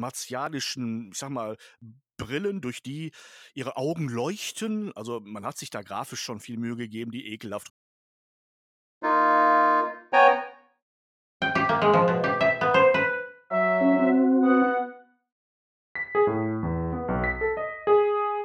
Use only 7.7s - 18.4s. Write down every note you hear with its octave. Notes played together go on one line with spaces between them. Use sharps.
A#3 D#4 F4
B3 C#5 G5 G#5 A#5
G5
G4
A#3
G#3
F3
B2
G4
E5
B3
C5
B4
F#3 E5
C#4
C4 F#4
B3 F#5
B6
G#4
A2
E2
B3
B1
B6
A4
D#5
G#4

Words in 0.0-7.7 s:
martialischen, ich sag mal, Brillen, durch die ihre Augen leuchten. Also man hat sich da grafisch schon viel Mühe gegeben, die ekelhaft